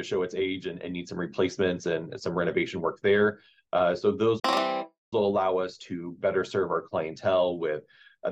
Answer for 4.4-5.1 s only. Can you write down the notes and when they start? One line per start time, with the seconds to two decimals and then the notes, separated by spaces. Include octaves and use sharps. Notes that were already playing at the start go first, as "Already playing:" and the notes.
4.44 C4
4.49 F#3
4.53 G3
4.57 E3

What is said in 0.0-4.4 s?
show its age and, and need some replacements and some renovation work there. Uh, so those